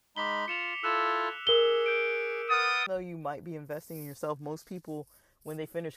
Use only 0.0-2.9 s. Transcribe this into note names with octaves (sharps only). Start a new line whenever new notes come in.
G#3 D#4 B5 D6 B6 G7
F4 C#7 E7 F7
E4 F4 A4 E6 F#6 E7
G#4 A#4 G7
G6 D7
B4 F#5 D#6 F6 A6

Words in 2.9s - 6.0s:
though you might be investing in yourself most people when they finish